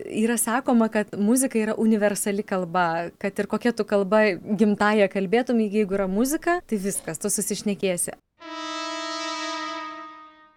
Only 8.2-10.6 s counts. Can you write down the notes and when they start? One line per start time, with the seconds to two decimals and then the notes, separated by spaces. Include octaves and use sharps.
8.43 D#4 E4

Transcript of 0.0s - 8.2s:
yra sakoma, kad muzika yra universali kalba, kad ir kokia tu kalba gimtaja kalbėtum, jeigu yra muzika, tai viskas, tu susišnekėsi.